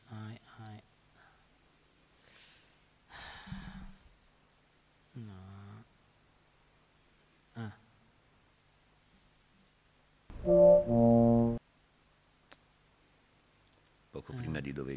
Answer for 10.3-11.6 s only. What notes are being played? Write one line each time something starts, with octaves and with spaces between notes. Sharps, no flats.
F3 D5
A#2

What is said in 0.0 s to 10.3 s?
ai, ai. No. Ah.